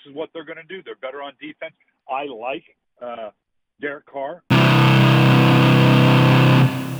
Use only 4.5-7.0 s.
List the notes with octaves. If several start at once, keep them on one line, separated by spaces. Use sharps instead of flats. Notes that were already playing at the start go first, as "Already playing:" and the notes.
C3 E3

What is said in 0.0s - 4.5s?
is what they're going to do. They're better on defense. I like uh, Derek Carr.